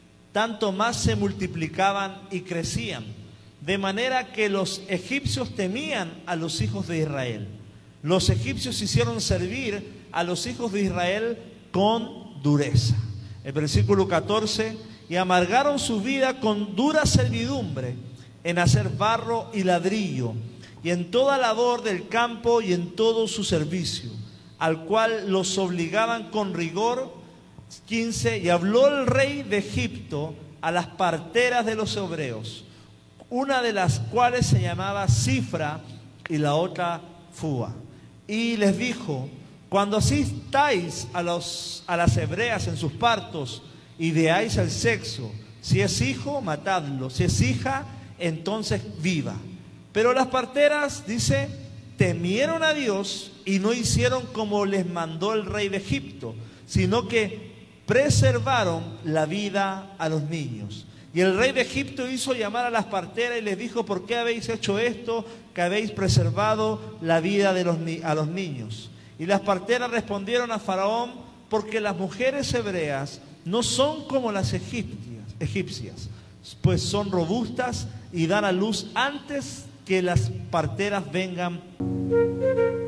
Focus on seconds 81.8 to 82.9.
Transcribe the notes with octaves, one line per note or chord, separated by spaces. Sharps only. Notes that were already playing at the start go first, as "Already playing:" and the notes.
Already playing: F#2 A#2
A#4
C5
A#4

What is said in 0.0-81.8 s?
tanto más se multiplicaban y crecían de manera que los egipcios temían a los hijos de Israel. Los egipcios hicieron servir a los hijos de Israel con dureza. El versículo 14, y amargaron su vida con dura servidumbre en hacer barro y ladrillo, y en toda labor del campo y en todo su servicio, al cual los obligaban con rigor. 15, y habló el rey de Egipto a las parteras de los hebreos una de las cuales se llamaba Cifra y la otra Fua. Y les dijo, cuando asistáis a, a las hebreas en sus partos y veáis el sexo, si es hijo, matadlo, si es hija, entonces viva. Pero las parteras, dice, temieron a Dios y no hicieron como les mandó el rey de Egipto, sino que preservaron la vida a los niños. Y el rey de Egipto hizo llamar a las parteras y les dijo, ¿por qué habéis hecho esto? Que habéis preservado la vida de los, a los niños. Y las parteras respondieron a Faraón, porque las mujeres hebreas no son como las egipcias, egipcias, pues son robustas y dan a luz antes que las parteras vengan